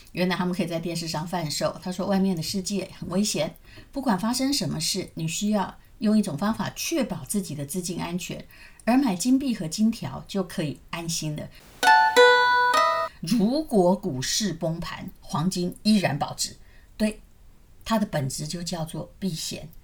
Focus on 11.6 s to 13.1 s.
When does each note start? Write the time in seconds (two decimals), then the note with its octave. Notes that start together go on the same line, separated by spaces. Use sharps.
11.83 F#5 A5
12.16 B4
12.74 D#5 E5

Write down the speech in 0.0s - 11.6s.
原来他们可以在电视上贩售。他说，外面的世界很危险，不管发生什么事，你需要用一种方法确保自己的资金安全，而买金币和金条就可以安心的。